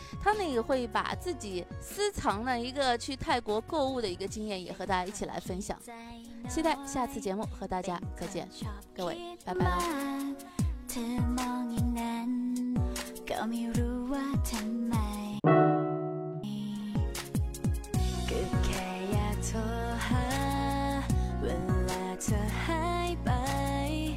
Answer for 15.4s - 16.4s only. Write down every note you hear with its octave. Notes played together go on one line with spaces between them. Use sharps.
D3 D#3 F#4 E5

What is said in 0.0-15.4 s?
他们也会把自己私藏的一个去泰国购物的一个经验也和大家一起来分享。期待下次节目和大家再见。各位，拜拜。